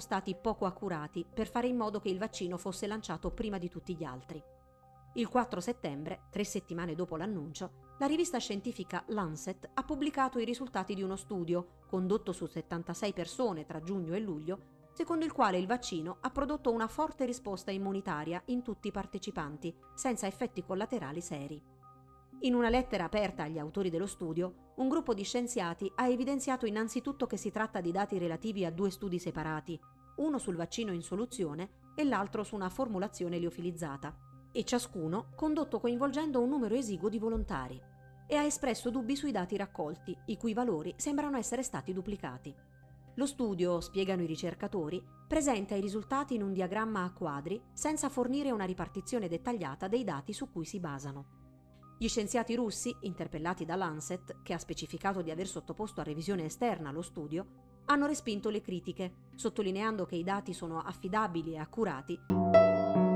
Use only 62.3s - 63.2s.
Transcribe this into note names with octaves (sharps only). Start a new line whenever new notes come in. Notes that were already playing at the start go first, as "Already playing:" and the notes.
Already playing: G2 F#3
E5
F#3